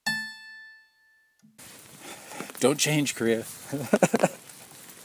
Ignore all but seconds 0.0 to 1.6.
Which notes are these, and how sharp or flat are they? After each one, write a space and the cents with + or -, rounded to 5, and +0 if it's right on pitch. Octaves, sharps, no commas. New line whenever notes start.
A5 +0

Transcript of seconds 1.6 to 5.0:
Don't change, Korea.